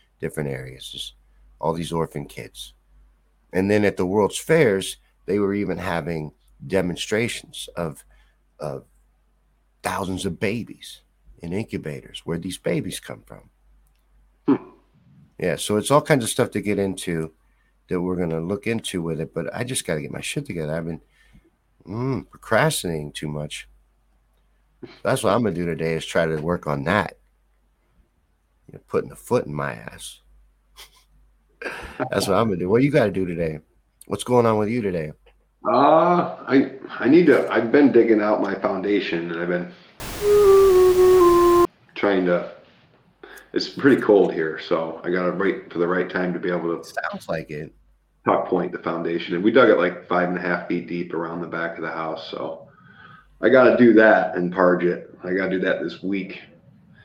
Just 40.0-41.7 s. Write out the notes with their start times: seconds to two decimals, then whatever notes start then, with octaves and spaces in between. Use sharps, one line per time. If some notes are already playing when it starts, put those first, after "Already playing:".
40.20 G#4
40.45 G4
40.70 F#4
40.95 F#4
41.20 F4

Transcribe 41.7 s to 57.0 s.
trying to. It's pretty cold here, so I got to wait for the right time to be able to Sounds like it. tuck point the foundation. And we dug it like five and a half feet deep around the back of the house, so I got to do that and parge it. I got to do that this week.